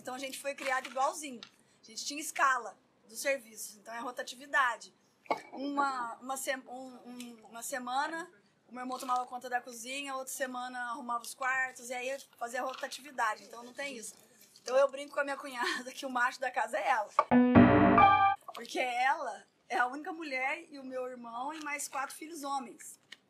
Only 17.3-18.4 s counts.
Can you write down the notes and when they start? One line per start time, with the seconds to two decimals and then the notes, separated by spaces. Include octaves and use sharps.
17.31 B3
17.55 B1 G2
17.98 G5 G#5 D6